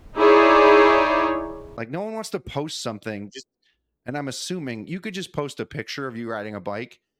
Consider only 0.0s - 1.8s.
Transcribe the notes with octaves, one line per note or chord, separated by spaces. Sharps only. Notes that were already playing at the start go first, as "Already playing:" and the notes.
D#4 E4 G#4 C#5 D5